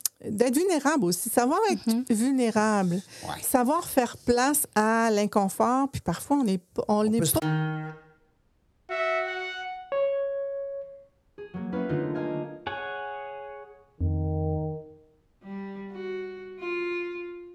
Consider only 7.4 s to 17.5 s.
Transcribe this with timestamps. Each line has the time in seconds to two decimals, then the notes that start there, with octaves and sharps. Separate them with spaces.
7.42 D#3
8.90 F#4 E5
9.27 F#5
9.92 C#5
11.38 G#4
11.54 F#3 A#3
11.72 A#3 B3 C#4 E4 B4 F5
11.89 D3 A3 D#4 F4 A#4
12.15 A#3 D#5 F5 G#5
12.67 G#4 C#5 F#5 G#5
14.01 F2 D#3
15.44 G3
15.92 F#4
16.60 F4